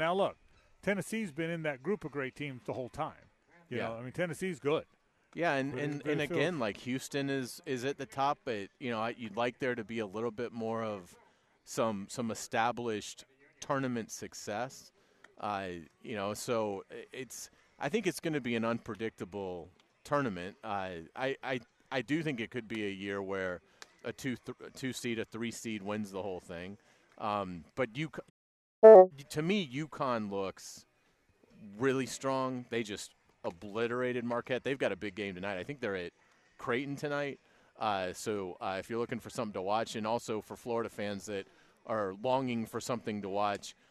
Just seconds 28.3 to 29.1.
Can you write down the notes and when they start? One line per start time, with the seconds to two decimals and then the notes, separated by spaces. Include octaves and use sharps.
28.84 A3
28.95 F#3